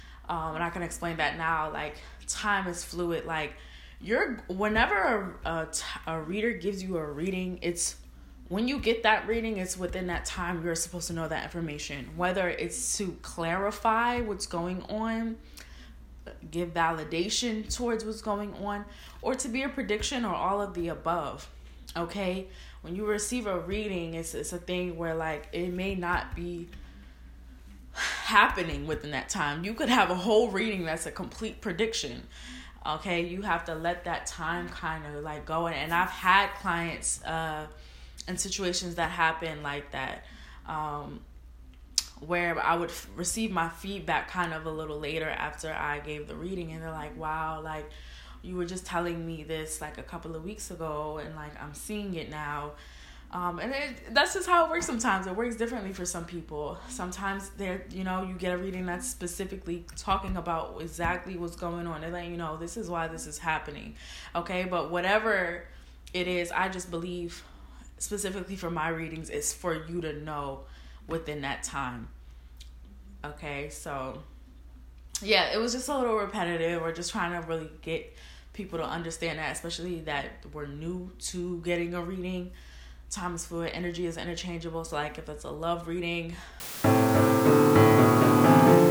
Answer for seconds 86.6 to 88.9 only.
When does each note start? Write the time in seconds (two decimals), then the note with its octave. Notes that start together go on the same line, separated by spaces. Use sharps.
86.84 A2 C3
87.15 A2 C3
87.45 B2 D3
87.76 A2
87.98 B2
88.21 B2 D3
88.44 C3 E3
88.67 D3 F3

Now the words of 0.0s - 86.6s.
um and i can explain that now like time is fluid like you're whenever a, a, a reader gives you a reading it's when you get that reading it's within that time you're supposed to know that information. Whether it's to clarify what's going on give validation towards what's going on or to be a prediction or all of the above okay when you receive a reading it's it's a thing where like it may not be happening within that time. You could have a whole reading that's a complete prediction okay? You have to let that time kind of like go and i've had clients uh in situations that happen like that um where I would receive my feedback kind of a little later after I gave the reading, and they're like, "Wow, like you were just telling me this like a couple of weeks ago and like I'm seeing it now. Um, and it, that's just how it works sometimes. It works differently for some people. Sometimes there, you know, you get a reading that's specifically talking about exactly what's going on. and then you know this is why this is happening. Okay, but whatever it is, I just believe specifically for my readings is for you to know within that time. Okay, so yeah, it was just a little repetitive. We're just trying to really get people to understand that, especially that we're new to getting a reading. Time is fluid, energy is interchangeable. So like if it's a love reading,